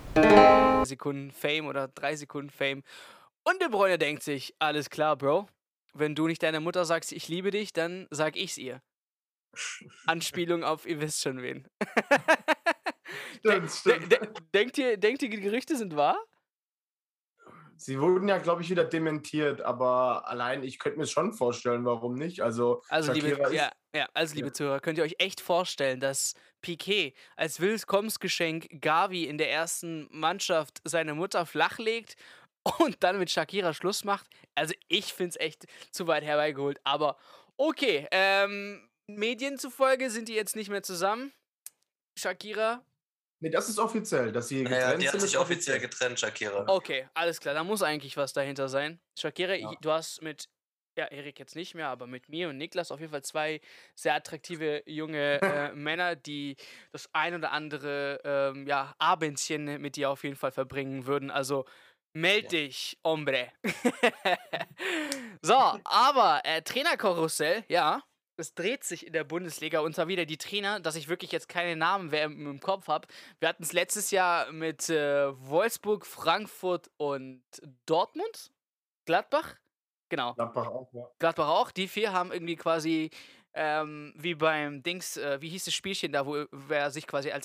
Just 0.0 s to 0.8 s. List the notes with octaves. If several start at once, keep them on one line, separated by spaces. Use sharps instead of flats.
D#3
A3
G#3
C4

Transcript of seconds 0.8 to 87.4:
Sekunden Fame oder drei Sekunden Fame. Und De Bruyne denkt sich, alles klar, Bro. Wenn du nicht deiner Mutter sagst, ich liebe dich, dann sag ich's ihr. Anspielung auf, ihr wisst schon wen. stimmt, stimmt. De de denkt, ihr, denkt ihr, die Gerüchte sind wahr? Sie wurden ja, glaube ich, wieder dementiert, aber allein ich könnte mir schon vorstellen, warum nicht. Also, also liebe, ja, ja, also liebe ja. Zuhörer, könnt ihr euch echt vorstellen, dass Piquet als Willkommensgeschenk Gavi in der ersten Mannschaft seine Mutter flachlegt und dann mit Shakira Schluss macht? Also, ich finde es echt zu weit herbeigeholt, aber okay, ähm, Medien zufolge sind die jetzt nicht mehr zusammen. Shakira. Nee, das ist offiziell, dass sie getrennt naja, die hat sich offiziell getrennt, Shakira. Okay, alles klar, da muss eigentlich was dahinter sein. Shakira, ja. du hast mit, ja, Erik jetzt nicht mehr, aber mit mir und Niklas auf jeden Fall zwei sehr attraktive junge äh, Männer, die das ein oder andere, ähm, ja, Abendchen mit dir auf jeden Fall verbringen würden. Also, Meld ja. dich, Hombre. so, aber äh, Trainerkarussell, ja es dreht sich in der Bundesliga und zwar wieder die Trainer, dass ich wirklich jetzt keine Namen mehr im, Kopf habe. Wir hatten es letztes Jahr mit äh, Wolfsburg, Frankfurt und Dortmund, Gladbach. Genau. Gladbach auch, ja. Gladbach auch. Die vier haben irgendwie quasi ähm, wie beim Dings, äh, wie hieß das Spielchen da, wo wer sich quasi als